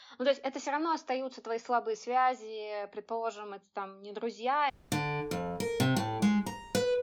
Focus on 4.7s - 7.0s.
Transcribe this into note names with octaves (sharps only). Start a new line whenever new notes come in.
D3
F2
A#4
C3
A2
G#3
A#5
B4